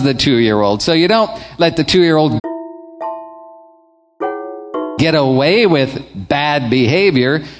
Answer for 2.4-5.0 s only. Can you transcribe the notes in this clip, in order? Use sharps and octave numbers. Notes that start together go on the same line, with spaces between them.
E4 F4 E5
E5 A5 C6
E4 F4 G#4 C#5 F#5 G5
D#4 F#4 B4 E5 C6 C#6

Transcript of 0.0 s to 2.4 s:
the two year old. So you don't let the two year old